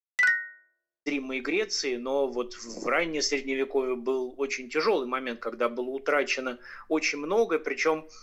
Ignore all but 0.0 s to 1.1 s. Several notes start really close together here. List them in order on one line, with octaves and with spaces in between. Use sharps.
B6 F#6 A#6